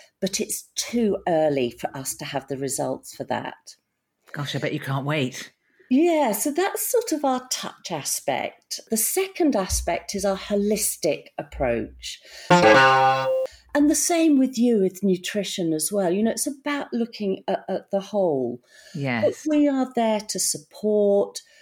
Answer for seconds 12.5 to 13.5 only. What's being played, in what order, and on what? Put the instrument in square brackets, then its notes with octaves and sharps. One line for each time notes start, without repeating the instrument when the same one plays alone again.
[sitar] F3
G#2
C3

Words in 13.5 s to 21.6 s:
And the same with you with nutrition as well. You know, it's about looking at, at the whole. Yes. But we are there to support.